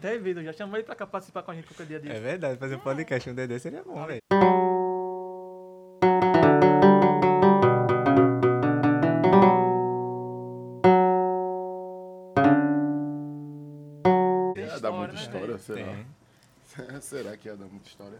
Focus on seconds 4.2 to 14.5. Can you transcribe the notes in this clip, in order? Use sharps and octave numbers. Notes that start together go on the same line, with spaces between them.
G3
F#3
F#3
F#3
E3
D3
F#3
G3
F#3
F#3
G3
B2
B2
C#3
B2
B2
D3
D3
E3
F#3
G3
F#3
F#3
C#3
D3
F#3